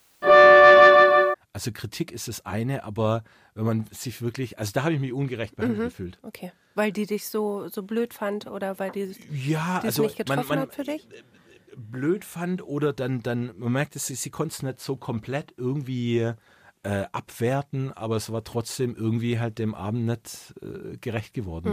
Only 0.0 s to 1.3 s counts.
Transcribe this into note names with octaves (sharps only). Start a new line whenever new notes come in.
F#4 D5